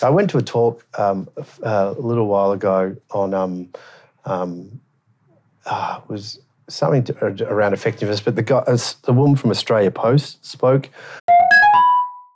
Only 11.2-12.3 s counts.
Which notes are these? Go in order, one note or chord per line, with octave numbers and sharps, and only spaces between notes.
F5
F#5
G#6
G#5
B5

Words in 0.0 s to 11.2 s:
I went to a talk um, a a little while ago on um, um, it was something to, around effectiveness, but the guy, the woman from Australia Post spoke